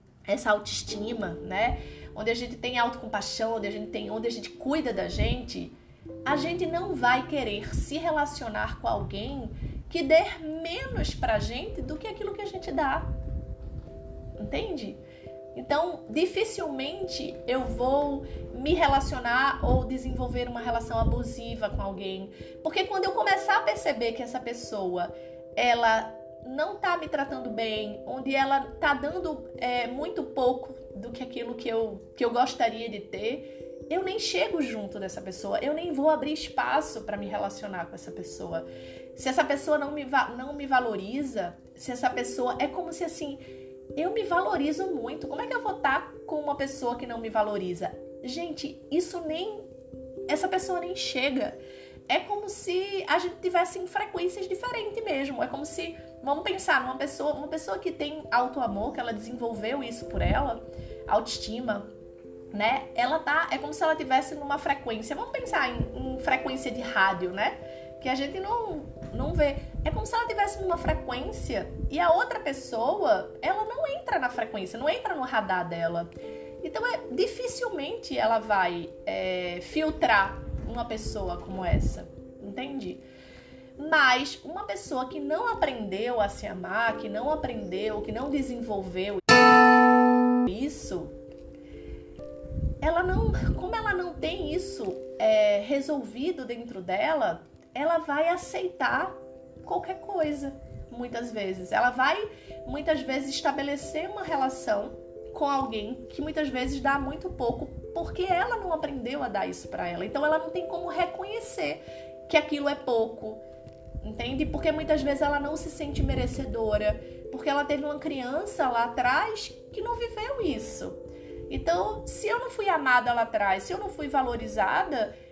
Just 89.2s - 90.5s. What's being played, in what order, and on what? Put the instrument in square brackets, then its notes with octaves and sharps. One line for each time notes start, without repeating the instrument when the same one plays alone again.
[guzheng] B3 A4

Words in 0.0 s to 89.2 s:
essa autoestima, né? Onde a gente tem autocompaixão, onde a gente tem, onde a gente cuida da gente, a gente não vai querer se relacionar com alguém que dê menos pra gente do que aquilo que a gente dá. Entende? Então, dificilmente eu vou me relacionar ou desenvolver uma relação abusiva com alguém, porque quando eu começar a perceber que essa pessoa ela não tá me tratando bem, onde ela tá dando é, muito pouco do que aquilo que eu, que eu gostaria de ter, eu nem chego junto dessa pessoa, eu nem vou abrir espaço para me relacionar com essa pessoa. Se essa pessoa não me, não me valoriza, se essa pessoa. É como se assim eu me valorizo muito. Como é que eu vou estar com uma pessoa que não me valoriza? Gente, isso nem. Essa pessoa nem chega. É como se a gente tivesse em frequências diferentes mesmo. É como se. Vamos pensar numa pessoa, uma pessoa que tem auto-amor, que ela desenvolveu isso por ela, autoestima, né? Ela tá. É como se ela tivesse numa frequência. Vamos pensar em, em frequência de rádio, né? Que a gente não não vê. É como se ela tivesse numa frequência e a outra pessoa, ela não entra na frequência, não entra no radar dela. Então, é, dificilmente ela vai é, filtrar uma pessoa como essa, entende? Mas uma pessoa que não aprendeu a se amar, que não aprendeu, que não desenvolveu